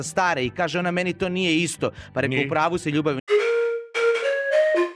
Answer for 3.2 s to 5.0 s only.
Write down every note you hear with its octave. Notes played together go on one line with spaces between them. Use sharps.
G#4
A#4
A#4
A#4
C#5
D#5
F4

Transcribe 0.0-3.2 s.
stare i kaže ona meni to nije isto. Pa rekao, u pravu se ljubav